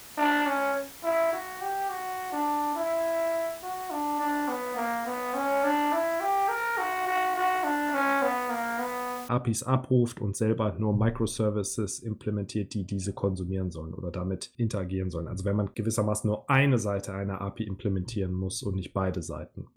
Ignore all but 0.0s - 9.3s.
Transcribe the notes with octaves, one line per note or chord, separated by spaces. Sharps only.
D4
C#4
E4
F#4
G4
F#4
D4
E4
F#4
D4
D4
B3
A#3
B3
C#4
D4
E4
G4
A#4
F#4
F#4
F#4
D4
C#4
B3
A#3
B3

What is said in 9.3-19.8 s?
APIs abruft und selber nur Microservices implementiert, die diese konsumieren sollen oder damit interagieren sollen. Also wenn man gewissermaßen nur eine Seite einer API implementieren muss und nicht beide Seiten.